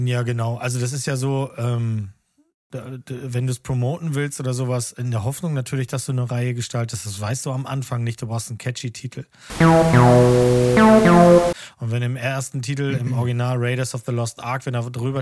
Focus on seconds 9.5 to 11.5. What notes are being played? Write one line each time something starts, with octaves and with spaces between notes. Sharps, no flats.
E3
B2
A3
F3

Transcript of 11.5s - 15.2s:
Und wenn im ersten Titel, im Original Raiders of the Lost Ark, wenn da drüber